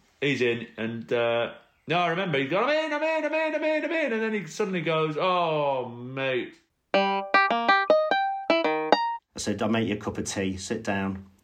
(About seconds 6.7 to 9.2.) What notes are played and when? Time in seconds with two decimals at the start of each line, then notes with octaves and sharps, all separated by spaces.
6.94 G3
7.34 G4
7.50 A#3
7.69 G4
7.90 D#5
8.11 G5
8.50 E4
8.64 D#3
8.92 A#5